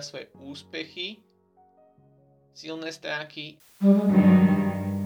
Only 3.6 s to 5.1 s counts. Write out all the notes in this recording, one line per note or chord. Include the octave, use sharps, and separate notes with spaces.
G3
G#3
G2 D#3 F#3
F#3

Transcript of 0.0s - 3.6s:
na svoje úspechy, silné stránky